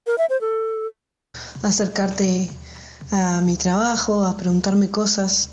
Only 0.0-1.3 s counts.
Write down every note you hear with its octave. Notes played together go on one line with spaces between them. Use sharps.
A#4
E5
C5
A4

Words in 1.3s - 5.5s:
acercarte a mi trabajo, a preguntarme cosas.